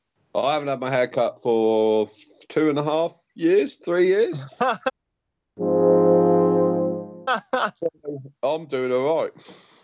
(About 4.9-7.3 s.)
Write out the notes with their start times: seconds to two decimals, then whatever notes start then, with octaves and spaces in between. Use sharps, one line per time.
5.60 G#2 F3 G#3 C4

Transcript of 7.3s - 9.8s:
so I'm doing all right.